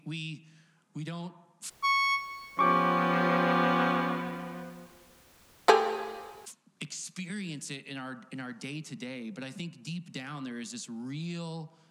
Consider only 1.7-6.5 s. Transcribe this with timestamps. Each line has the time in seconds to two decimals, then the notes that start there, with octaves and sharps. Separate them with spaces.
1.83 C#6
2.59 F3 B3 C#4 G4 C#5 C#6 D6
5.68 A3 G4 G#4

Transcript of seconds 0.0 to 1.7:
we we don't